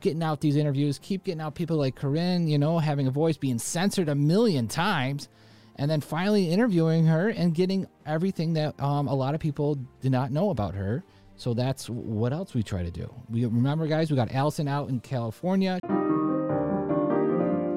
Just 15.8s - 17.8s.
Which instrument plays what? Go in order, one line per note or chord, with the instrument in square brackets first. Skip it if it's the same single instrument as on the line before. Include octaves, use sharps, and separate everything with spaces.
[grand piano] F4
[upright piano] G3 [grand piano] D#4
[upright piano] D#3
C4
[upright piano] D#2 [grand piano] D4
[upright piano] G3
[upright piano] D#3 [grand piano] D4 F4
[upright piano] A#3 [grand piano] D#4 G4
[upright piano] F3
[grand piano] D4 F4
[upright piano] G2